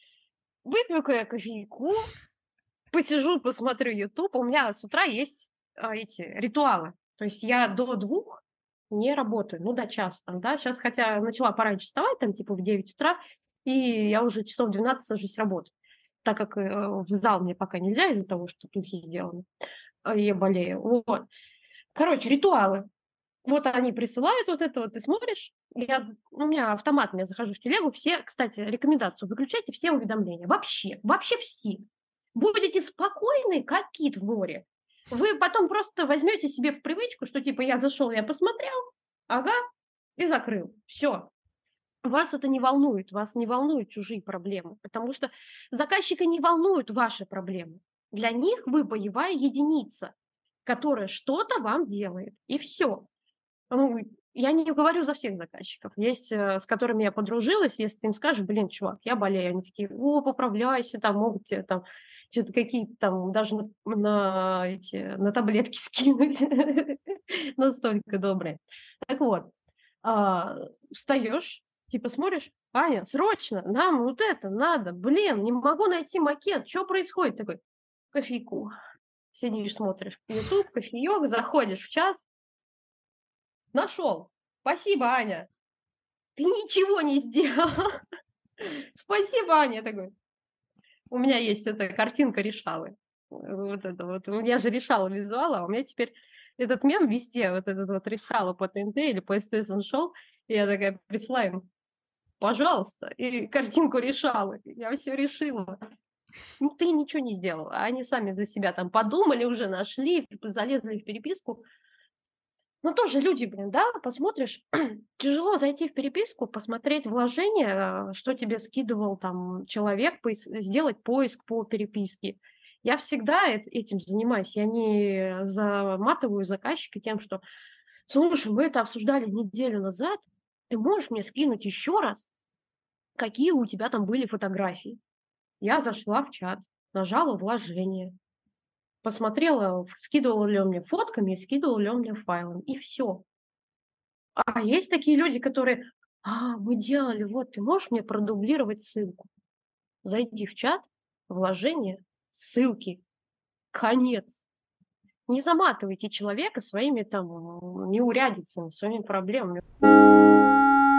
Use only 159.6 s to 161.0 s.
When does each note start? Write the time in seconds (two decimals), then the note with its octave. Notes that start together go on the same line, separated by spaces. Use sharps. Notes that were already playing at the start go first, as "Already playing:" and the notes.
159.83 G#2 C#4